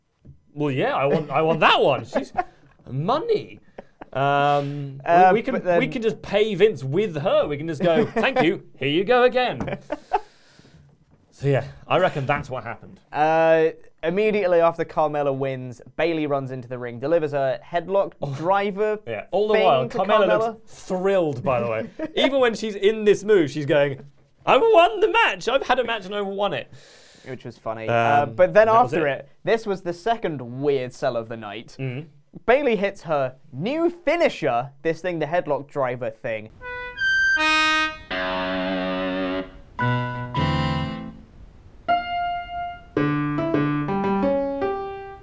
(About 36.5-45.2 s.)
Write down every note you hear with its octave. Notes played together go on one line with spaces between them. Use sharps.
B4
G6
D#4
F#2
B2 B5 F#6
E2 D3 E3 A3 C4 B5
F5
D3
E4
D3
G3
G3
C#4
G4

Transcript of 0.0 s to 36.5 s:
"Well, yeah, I want I want that one." She's money. Um, we- Uh, we, can then- we can just pay Vince with her. We can just go, "Thank you, here you go again." so yeah, I reckon that's what happened. Uh, immediately after Carmella wins, Bayley runs into the ring, delivers a headlock driver. Oh. Yeah, all the while, Carmella, Carmella. looks thrilled. By the way, even when she's in this move, she's going, "I've won the match. I've had a match and I've won it." Which was funny. uh, Um, but then after it. it. this was the second weird sell of the night. Mm. Bayley hits her new finisher, this thing, the headlock driver thing.